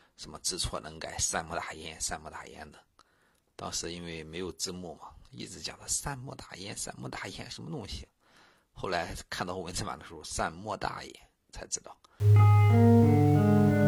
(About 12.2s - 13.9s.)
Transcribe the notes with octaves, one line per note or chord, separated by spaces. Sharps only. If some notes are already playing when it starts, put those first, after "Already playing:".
Already playing: G#2
G#4
A#3
D3
G#3
D4